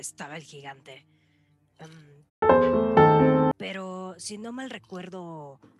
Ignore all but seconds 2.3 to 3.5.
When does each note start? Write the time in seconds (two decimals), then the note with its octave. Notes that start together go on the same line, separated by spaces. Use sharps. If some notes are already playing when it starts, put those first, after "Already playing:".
2.42 A4
2.49 E2 C5
2.73 A3
2.97 D#3 A4
3.19 C4